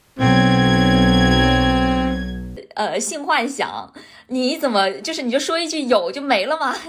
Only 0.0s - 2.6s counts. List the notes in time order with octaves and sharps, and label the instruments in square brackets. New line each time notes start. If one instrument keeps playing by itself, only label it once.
[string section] B1 F#3 G#6 [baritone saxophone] C4